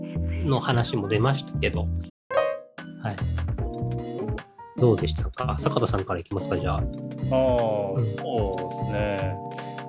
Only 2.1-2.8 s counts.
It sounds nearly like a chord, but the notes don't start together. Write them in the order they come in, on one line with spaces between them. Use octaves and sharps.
C5 C#5 D#5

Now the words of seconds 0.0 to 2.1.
の話も出ましたけど、